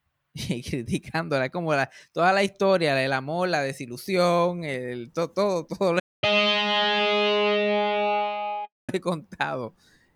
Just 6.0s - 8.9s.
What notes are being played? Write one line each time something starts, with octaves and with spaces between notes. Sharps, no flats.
G#4 D#5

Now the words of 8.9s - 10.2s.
he contado